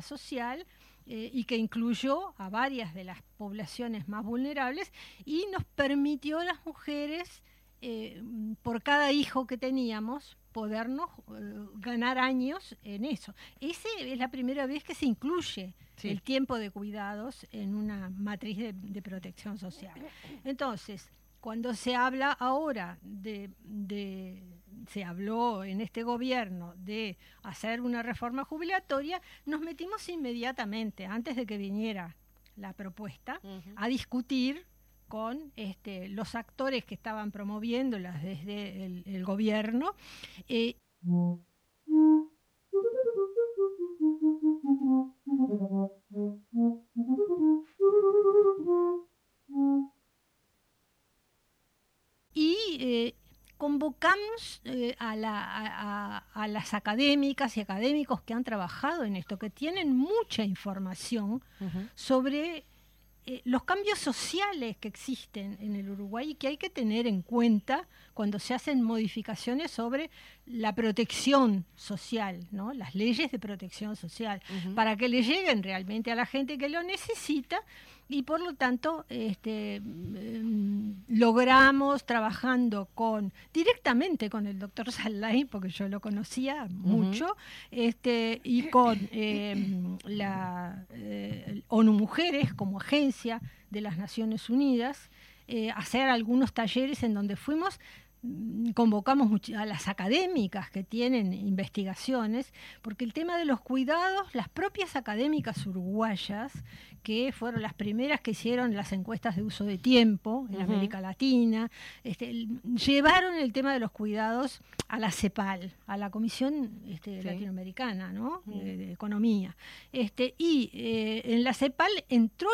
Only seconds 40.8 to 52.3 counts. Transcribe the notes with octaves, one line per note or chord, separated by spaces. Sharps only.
F3
D#4
G4
A#4
C5
A#4
G4
A#4
G4
F4
D#4
D#4
D#4
C#4
C#4
C4
C#4
C4
G#3
G3
G3
G#3
A#3
A#3
C4
G#4
F4
D#4
G4
G#4
G4
G#4
G4
G#4
G4
D#4
F4
C#4